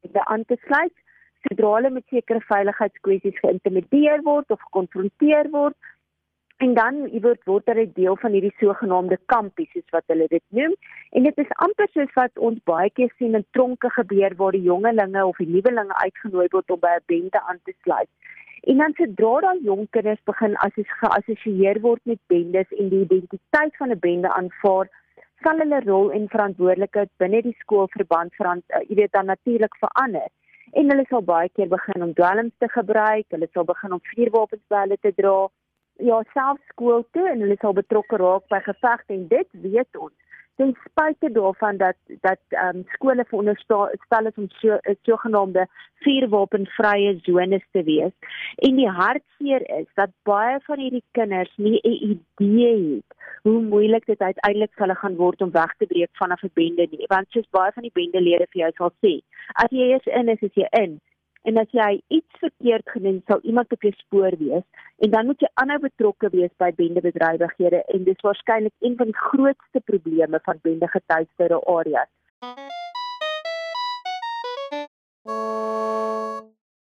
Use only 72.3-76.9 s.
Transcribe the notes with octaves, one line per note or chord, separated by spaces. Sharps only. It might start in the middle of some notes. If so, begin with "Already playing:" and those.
B3
C#4
F5
B5
D#5
E5
B5
F#5
A#5
B4
C#5
D4
A3 C#5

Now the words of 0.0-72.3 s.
aan te sluit sodra hulle met sekere veiligheidskwessies geïntimideer word of gekonfronteer word. En dan word word hulle deel van hierdie sogenaamde kampies soos wat hulle dit noem. En dit is amper soos wat ons baie keer sien in tronke gebeur waar die jongelinge of die nuwelinge uitgenooi word om by 'n bende aan te sluit. En dan sodra daai jong kinders begin as geassosieer word met bendes en die identiteit van 'n bende aanvaar, sal hulle rol en verantwoordelikheid binne die skoolverband verant, uh, jy weet dan natuurlik verander. En hulle sal baie keer begin om dwelms te gebruik, hulle sal begin om vuurwapens by hulle te dra. Ja, selfs skool toe en hulle sal betrokke raak by gevegte en dit weet ons ten spyte daarvan dat dat ehm um, skole veronderstel is om so 'n sogenaamde vuurwapenvrye zones te wees. En die hartseer is dat baie van hierdie kinders nie 'n idee het hoe moeilik dit uiteindelik vir hulle gaan word om weg te breek van 'n bende nie. Want soos baie van die bendelede vir jou sal sê, as jy eers in is, is jy in. En as jy iets verkeerd gedoen, sal iemand op jou spoor wees en dan moet jy aanhou betrokke wees by bendebedrywighede en dis waarskynlik een van die grootste probleme van bendegetuieerde areas